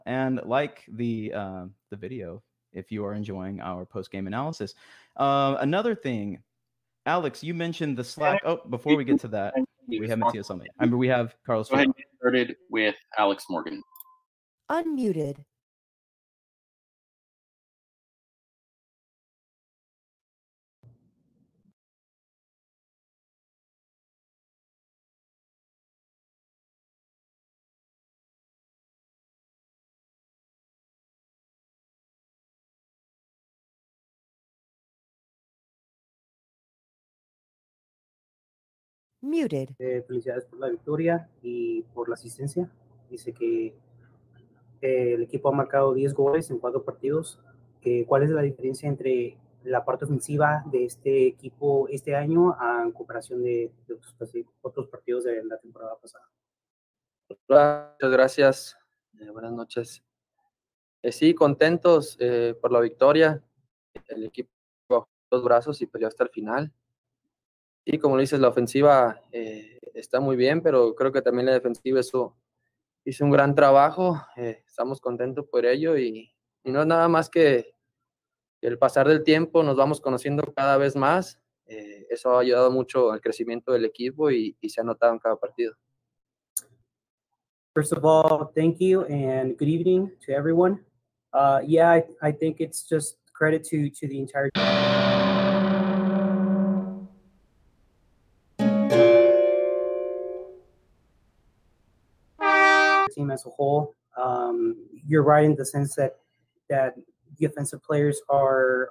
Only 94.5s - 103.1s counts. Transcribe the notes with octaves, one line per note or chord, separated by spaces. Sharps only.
F#3 G3 A#4 D5 E5
G#3 C#4
F4 F#4 G#4 C5 D5
D#4 G4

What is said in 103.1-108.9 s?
team as a whole. Um, you're right in the sense that that the offensive players are